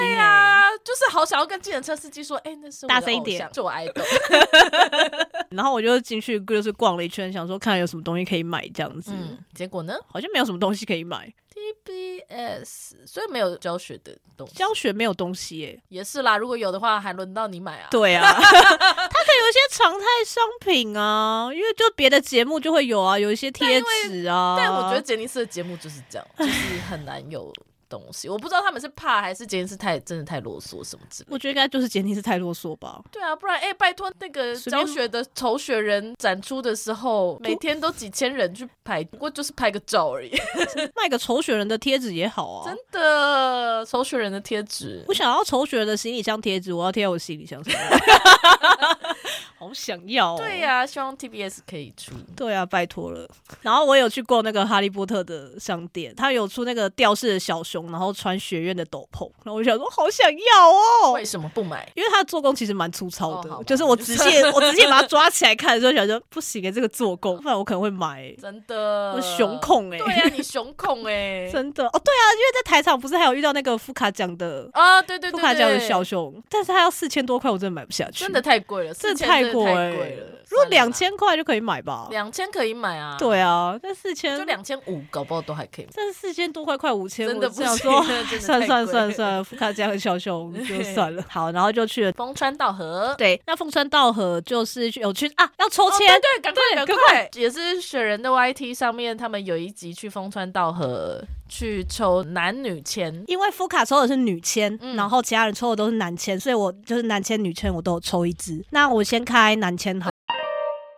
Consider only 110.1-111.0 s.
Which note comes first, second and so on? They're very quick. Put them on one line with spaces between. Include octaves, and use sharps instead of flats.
A#5 C5 D#5 D5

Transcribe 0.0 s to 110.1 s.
对啊，就是好想要跟计程车司机说，哎、欸，那是我大声一点，是我爱豆。然后我就进去就是逛了一圈，想说看有什么东西可以买这样子。嗯，结果呢，好像没有什么东西可以买。TBS，所以没有教学的东西，教学没有东西耶，也是啦。如果有的话，还轮到你买啊？对啊， 它可以有一些常态商品啊，因为就别的节目就会有啊，有一些贴纸啊。但我觉得杰尼斯的节目就是这样，就是很难有。东西我不知道他们是怕还是杰尼斯太真的太啰嗦什么之类的。我觉得应该就是杰尼斯太啰嗦吧。对啊，不然哎、欸，拜托那个教学的丑学人展出的时候，每天都几千人去拍，不过就是拍个照而已。卖个丑学人的贴纸也好啊，真的丑学人的贴纸。我想要丑学人的行李箱贴纸，我要贴在我行李箱上。好想要、哦。对呀、啊，希望 TBS 可以出。对啊，拜托了。然后我有去过那个哈利波特的商店，他有出那个吊饰的小熊。然后穿学院的斗篷，然后我就想说好想要哦，为什么不买？因为它的做工其实蛮粗糙的，哦、 就是我直接我直接把它抓起来看的时候，想说不行哎，这个做工，不然我可能会买。真的，我熊控哎，对呀、啊，你熊控哎， 真的哦，对啊，因为在台场不是还有遇到那个副卡奖的啊，对对对，副卡奖的小熊，但是他要四千多块，我真的买不下去，真的太贵了，真的太贵了。如果两千块就可以买吧，两千可以买啊，对啊，但四千就两千五，搞不好都还可以。但是四千多块快五千，真的不想说。算算算算，福卡加和小熊就算了。好，然后就去了风川道河。对，那风川道河就是有去啊，要抽签，哦，对，赶快赶快，也是雪人的 YT 上面，他们有一集去风川稻荷。去抽男女签，因为福卡抽的是女签，嗯、然后其他人抽的都是男签，所以我就是男签、女签我都有抽一支。那我先开男签好。